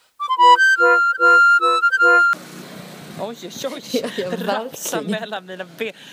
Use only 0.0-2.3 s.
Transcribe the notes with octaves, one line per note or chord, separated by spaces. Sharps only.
D6
C6
F4 B4 B5
G6
F4 B4 F6
G6
F4 B4 F6
F4 B4 E6
F6
G6
F4 B4 F6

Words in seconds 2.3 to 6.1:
Oj, oj, oj. Ja, Rafsa mellan mina ben.